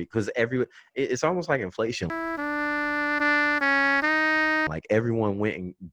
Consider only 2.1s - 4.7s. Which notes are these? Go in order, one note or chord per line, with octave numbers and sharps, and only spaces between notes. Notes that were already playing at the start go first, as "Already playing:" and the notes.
Already playing: E4
D4
D4
C#4
D#4